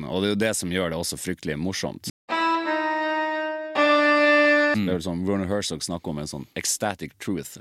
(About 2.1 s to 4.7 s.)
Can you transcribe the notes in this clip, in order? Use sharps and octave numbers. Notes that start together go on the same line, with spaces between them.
E4
D#4
D4